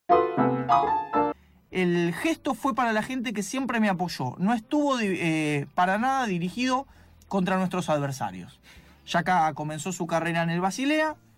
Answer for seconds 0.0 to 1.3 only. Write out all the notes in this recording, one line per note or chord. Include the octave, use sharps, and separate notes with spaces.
F4 F#4 A4 B4 C6 D#6
C3 A3 B3 G#5 E6
F5 G#5 A#5 B5 C#6 D#6
G#4 A5
A#3 D4 A5 E6